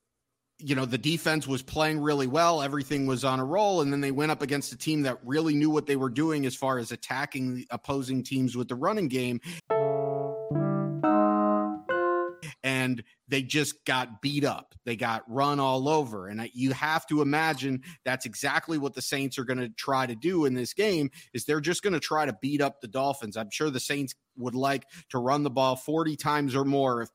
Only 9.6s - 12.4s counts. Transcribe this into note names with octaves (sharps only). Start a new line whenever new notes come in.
C#3 A4 E5
D3 G3 E4
G#3 D#4 F#5 E6
F4 C5 F#6